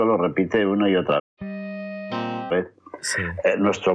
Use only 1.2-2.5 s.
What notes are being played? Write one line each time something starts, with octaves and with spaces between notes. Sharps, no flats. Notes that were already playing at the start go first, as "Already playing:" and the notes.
G3 D#5
A#2 C4 G4